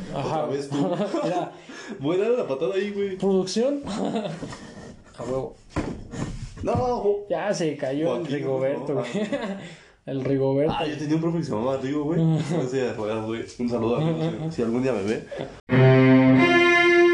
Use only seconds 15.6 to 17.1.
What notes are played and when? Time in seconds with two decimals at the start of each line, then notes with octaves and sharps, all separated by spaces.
15.71 C3
16.37 F4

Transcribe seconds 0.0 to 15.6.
Ajá. Otra vez tú. Mira. Voy a darle la patada ahí, güey. Producción. A huevo. No, Ya se cayó el Joaquín, Rigoberto, no. güey. El Rigoberto. Ah, yo tenía un profe que se llamaba Rigo, güey. No. Un saludo a Rigo, si, si algún día me ve.